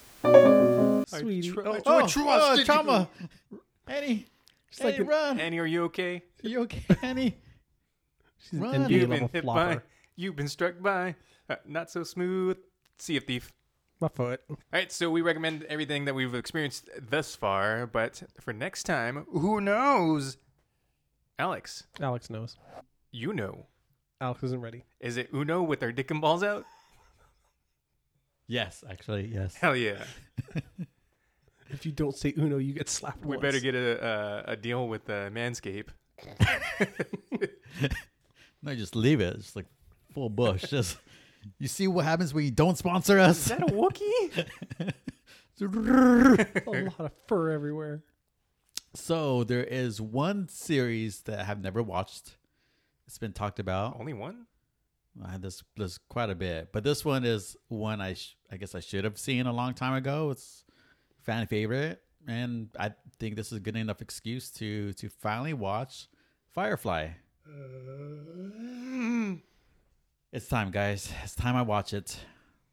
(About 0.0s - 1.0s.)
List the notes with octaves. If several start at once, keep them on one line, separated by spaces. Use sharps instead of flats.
B2 D5
C#5
G#3 C4 D5
B2
G#3 C4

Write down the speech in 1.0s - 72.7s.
sweetie. tr- oh, I Oh, trusted oh, trauma. Annie, She's Annie, like an- run. Annie, are you okay? Are you okay, Annie? she's an Run. NBA You've been hit flopper. by. You've been struck by. Uh, not so smooth. Sea of Thief. My foot. All right, so we recommend everything that we've experienced thus far, but for next time, who knows? Alex, Alex knows. you know. Alex isn't ready. Is it Uno with our dick and balls out? Yes, actually, yes. Hell yeah. If you don't say Uno, you get slapped. We once. better get a, a, a deal with uh, Manscape. No, just leave it. It's like full bush. just you see what happens when you don't sponsor us. Is that a Wookiee? a lot of fur everywhere. so there is one series that I have never watched. It's been talked about. Only one? I had this this quite a bit, but this one is one I sh- I guess I should have seen a long time ago. It's fan favorite, and I think this is a good enough excuse to to finally watch Firefly. It's time, guys. It's time I watch it.